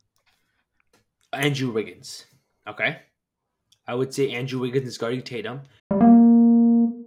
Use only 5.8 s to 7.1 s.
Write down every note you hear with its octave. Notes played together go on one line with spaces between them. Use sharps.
G3
A#3